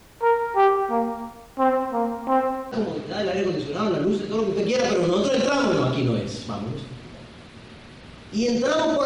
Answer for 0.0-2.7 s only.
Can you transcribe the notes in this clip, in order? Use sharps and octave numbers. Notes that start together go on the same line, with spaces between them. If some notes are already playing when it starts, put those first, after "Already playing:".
A#4
G4
A#3
C4
A#3
C4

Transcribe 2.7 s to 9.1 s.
comodidades, el aire acondicionado, la luz, todo lo que usted quiera, pero nosotros entramos, no, aquí no es, vamos. Y entramos por